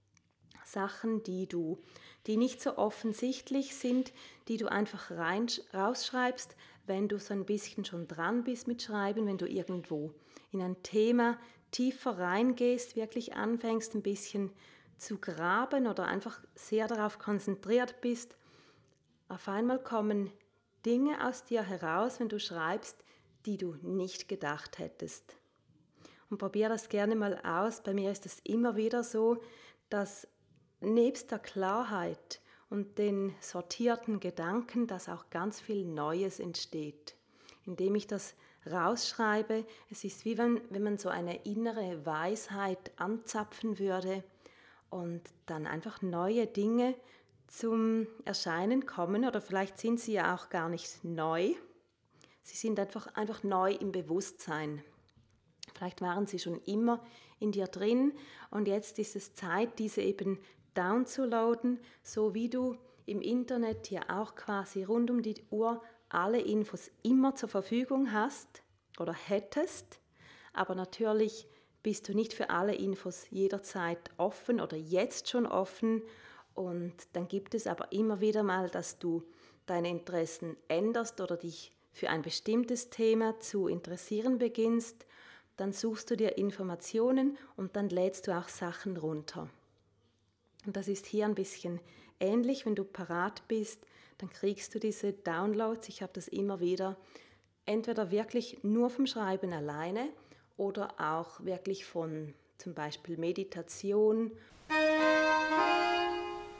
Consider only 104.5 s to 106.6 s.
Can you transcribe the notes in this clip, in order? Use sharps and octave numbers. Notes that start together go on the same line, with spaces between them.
D#4 D#5
C5
D#4
F4 G#4